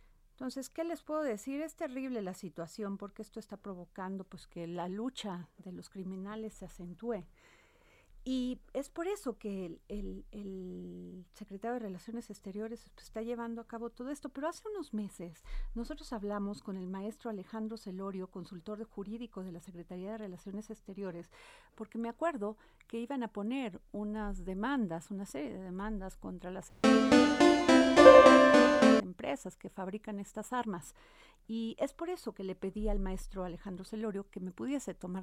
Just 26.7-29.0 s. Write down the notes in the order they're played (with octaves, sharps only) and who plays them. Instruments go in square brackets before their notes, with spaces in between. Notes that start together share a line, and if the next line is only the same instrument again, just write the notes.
[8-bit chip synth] A3 C4
B3 D4
D4 F4
C4 E4
[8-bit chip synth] D4 F4 [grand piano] D5
[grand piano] C5
D5
[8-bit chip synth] C4 E4
B3 D4
A3 C4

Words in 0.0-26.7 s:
Entonces, ¿qué les puedo decir? Es terrible la situación porque esto está provocando pues que la lucha de los criminales se acentúe. Y es por eso que el, secretario de Relaciones Exteriores pues, está llevando a cabo todo esto. Pero hace unos meses nosotros hablamos con el maestro Alejandro Celorio, consultor jurídico de la Secretaría de Relaciones Exteriores, porque me acuerdo que iban a poner unas demandas, una serie de demandas contra las